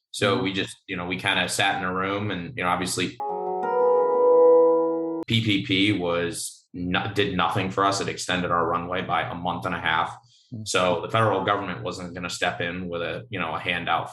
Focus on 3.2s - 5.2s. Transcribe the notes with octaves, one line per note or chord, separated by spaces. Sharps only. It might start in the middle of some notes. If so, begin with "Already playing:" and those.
Already playing: C#3 C#4 G#4
F#3
F#3
B3 A#4
C#3
E3
B3
E3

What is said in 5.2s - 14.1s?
ppp was not, did nothing for us. It extended our runway by a month and a half. Mm-hmm. so the federal government wasn't going to step in with a you know a handout